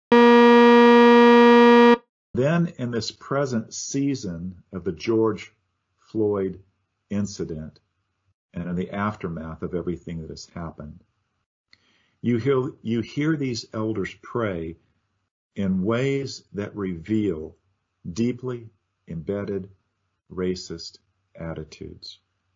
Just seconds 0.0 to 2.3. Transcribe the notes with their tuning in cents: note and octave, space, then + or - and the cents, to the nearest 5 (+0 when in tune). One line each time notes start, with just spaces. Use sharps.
A#3 +35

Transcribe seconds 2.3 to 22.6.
then in this present season of the George Floyd incident and in the aftermath of everything that has happened, you hear, you hear these elders pray in ways that reveal deeply embedded racist attitudes